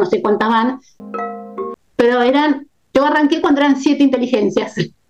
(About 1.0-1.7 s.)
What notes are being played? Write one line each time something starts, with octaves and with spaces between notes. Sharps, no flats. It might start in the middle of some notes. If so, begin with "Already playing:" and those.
Already playing: G#3 A#3 C4
A#4 F5
A#3 G4